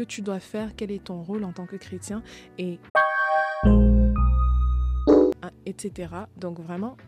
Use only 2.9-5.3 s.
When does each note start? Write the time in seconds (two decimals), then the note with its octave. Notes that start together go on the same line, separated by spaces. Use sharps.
2.95 D#5 G5 C#6 G6 G#6
3.63 A#1 G#3 C5
4.16 B1 D#6
5.07 D4 D#4 F#4 G#4 A4 B4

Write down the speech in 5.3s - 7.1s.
euh, etc. Donc vraiment,